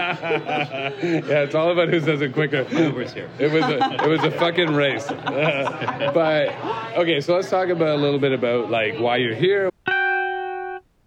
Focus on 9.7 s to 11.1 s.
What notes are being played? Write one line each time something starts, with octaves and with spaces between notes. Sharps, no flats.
F#4 G5